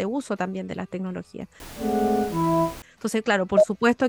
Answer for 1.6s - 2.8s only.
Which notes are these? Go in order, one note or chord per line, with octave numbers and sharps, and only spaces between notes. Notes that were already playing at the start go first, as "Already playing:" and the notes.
G#3 A3 C4 G#4 D5 F#5
E3 E4